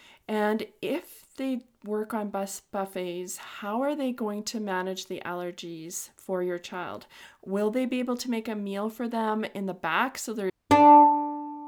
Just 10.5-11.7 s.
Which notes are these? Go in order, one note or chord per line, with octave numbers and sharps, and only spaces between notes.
D4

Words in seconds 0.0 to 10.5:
And if they work on bus buffets, how are they going to manage the allergies for your child? Will they be able to make a meal for them in the back so there